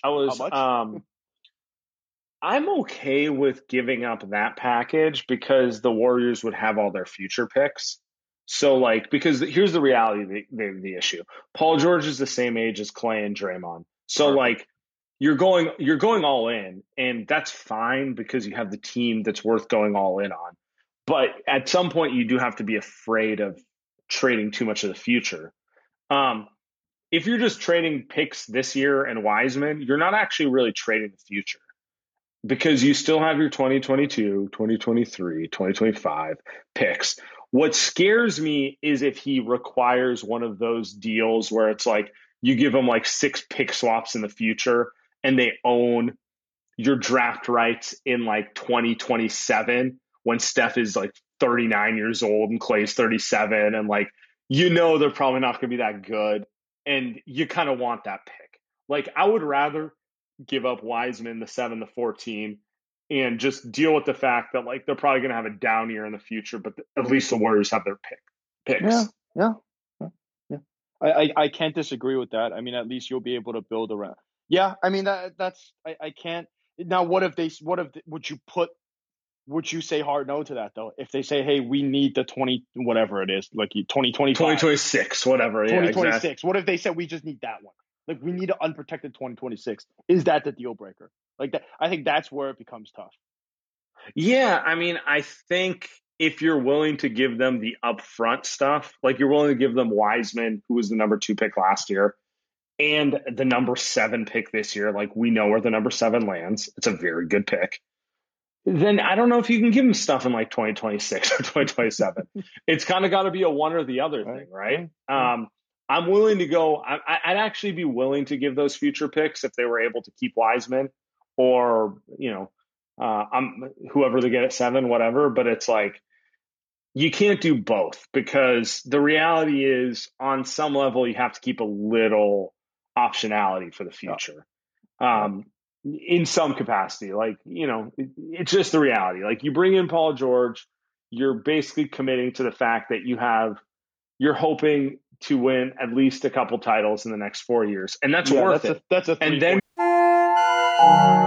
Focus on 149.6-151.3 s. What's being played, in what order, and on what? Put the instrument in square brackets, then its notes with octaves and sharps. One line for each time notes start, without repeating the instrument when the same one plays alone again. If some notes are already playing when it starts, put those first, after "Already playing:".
[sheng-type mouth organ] F4 [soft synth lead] A5
[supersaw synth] B4 [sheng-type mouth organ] F5 F#6
[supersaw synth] D#3 F#3 [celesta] G#5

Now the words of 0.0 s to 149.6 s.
I was um, I'm okay with giving up that package because the Warriors would have all their future picks. So like because here's the reality the, the, the issue. Paul George is the same age as Klay and Draymond. So Perfect. like you're going you're going all in and that's fine because you have the team that's worth going all in on. But at some point, you do have to be afraid of trading too much of the future. Um, if you're just trading picks this year and Wiseman, you're not actually really trading the future because you still have your 2022, 2023, 2025 picks. What scares me is if he requires one of those deals where it's like you give him like six pick swaps in the future and they own your draft rights in like 2027 when Steph is like 39 years old and Klay's 37 and like you know they're probably not going to be that good and you kind of want that pick. Like I would rather give up Wiseman the 7 the 14 and just deal with the fact that like they're probably going to have a down year in the future but at least the Warriors have their pick picks. Yeah. Yeah. Yeah. I, I, I can't disagree with that. I mean, at least you'll be able to build around. Yeah, I mean that that's I, I can't. Now, what if they? What if would you put would you say hard no to that though? If they say, "Hey, we need the twenty whatever it is, like twenty twenty twenty twenty six, whatever, twenty twenty six. What if they said we just need that one? Like we need an unprotected twenty twenty six. Is that the deal breaker? Like that, I think that's where it becomes tough. Yeah, I mean, I think if you're willing to give them the upfront stuff, like you're willing to give them Wiseman, who was the number two pick last year, and the number seven pick this year, like we know where the number seven lands. It's a very good pick then I don't know if you can give him stuff in like 2026 or 2027. it's kind of got to be a one or the other right. thing, right? Um, I'm willing to go. I, would actually be willing to give those future picks if they were able to keep Wiseman or you know, uh, I'm whoever they get at seven, whatever. But it's like you can't do both because the reality is, on some level, you have to keep a little optionality for the future. Yeah. Um, in some capacity. Like, you know, it, it's just the reality. Like, you bring in Paul George, you're basically committing to the fact that you have, you're hoping to win at least a couple titles in the next four years, and that's yeah, worth that's it. A, that's a three and then